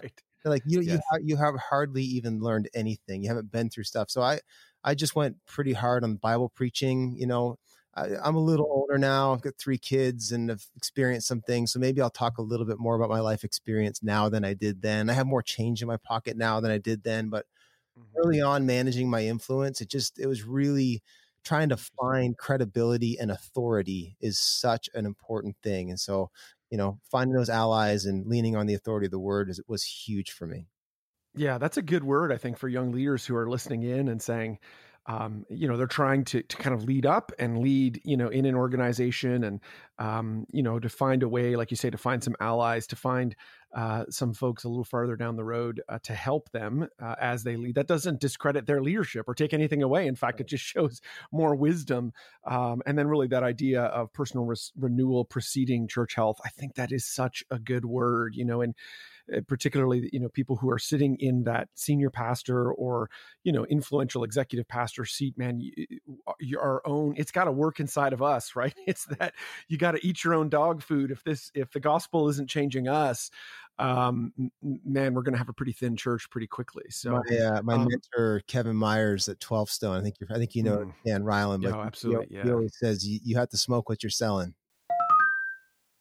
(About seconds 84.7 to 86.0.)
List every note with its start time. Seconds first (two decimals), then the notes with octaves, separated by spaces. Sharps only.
84.90 F5
85.00 E6
85.10 D#6
85.20 G6